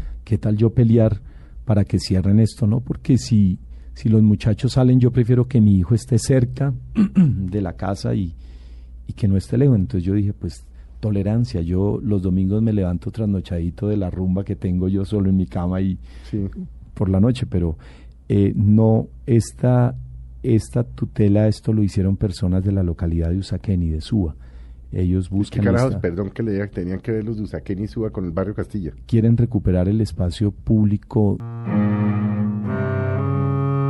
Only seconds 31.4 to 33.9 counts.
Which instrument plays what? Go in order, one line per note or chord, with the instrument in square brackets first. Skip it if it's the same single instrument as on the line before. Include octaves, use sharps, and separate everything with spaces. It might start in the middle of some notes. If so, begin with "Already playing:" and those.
Already playing: [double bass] A#2
[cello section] G#2
[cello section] G2 [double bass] C3
[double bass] C#3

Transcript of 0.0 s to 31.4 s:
qué tal yo pelear para que cierren esto, ¿no? Porque si, si los muchachos salen, yo prefiero que mi hijo esté cerca de la casa y, y que no esté lejos. Entonces yo dije, pues tolerancia. Yo los domingos me levanto trasnochadito de la rumba que tengo yo solo en mi cama y por la noche, pero eh, no esta, esta tutela, esto lo hicieron personas de la localidad de Usaquén y de Suba ellos buscan. carajos, perdón que le diga que tenían que ver los de Usaquén y Suba con el barrio Castilla. Quieren recuperar el espacio público